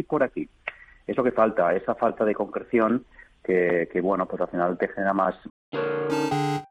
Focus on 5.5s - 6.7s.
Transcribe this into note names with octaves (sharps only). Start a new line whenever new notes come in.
D3 A#4 C#5
C#4 D#4 A5
D3 D4 G#4 G5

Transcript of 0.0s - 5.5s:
por aquí. Es lo que falta, esa falta de concreción que, bueno, pues al final te genera más,